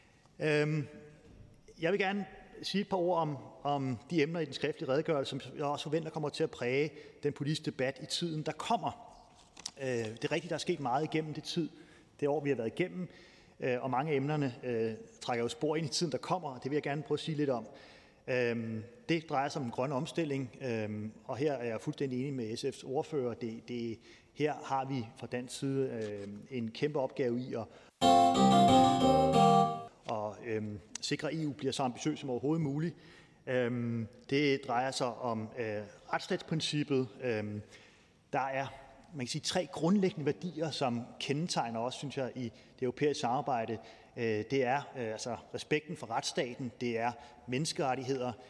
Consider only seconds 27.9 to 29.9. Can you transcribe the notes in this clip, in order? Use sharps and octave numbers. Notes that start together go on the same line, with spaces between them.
A3 C4 F4 A4
C2 D#4 G4
D4 F4
C3 F3 C4 D#4
D4
D#2 C4
D#3 G3 A#3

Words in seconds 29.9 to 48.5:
at øh, sikre, at EU bliver så ambitiøs som overhovedet muligt. Øh, det drejer sig om øh, retsstatsprincippet. Øh, der er man kan sige, tre grundlæggende værdier, som kendetegner også, synes jeg, i det europæiske samarbejde. Øh, det er øh, altså respekten for retsstaten, det er menneskerettigheder,